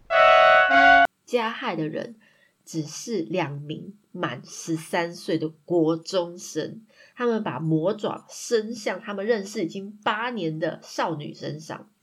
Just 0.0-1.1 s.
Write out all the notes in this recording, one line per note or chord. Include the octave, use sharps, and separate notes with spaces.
C#5 D#5 E5 F#5
C#4 F5 F#5